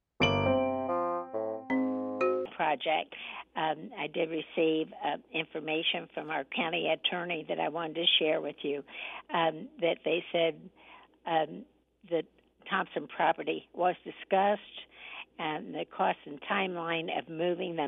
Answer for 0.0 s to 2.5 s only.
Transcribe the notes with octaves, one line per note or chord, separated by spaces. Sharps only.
G1 A#3 D7 F#7
C3 C4
F3
A2
G#2 C4
F#4 C5